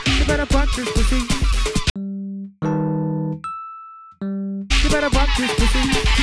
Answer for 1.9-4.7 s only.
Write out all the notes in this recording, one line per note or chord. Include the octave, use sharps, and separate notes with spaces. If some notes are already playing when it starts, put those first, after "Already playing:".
G3
D#3 G3 D#4 B4 A5
E6
G3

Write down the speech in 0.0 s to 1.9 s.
You better work this pussy.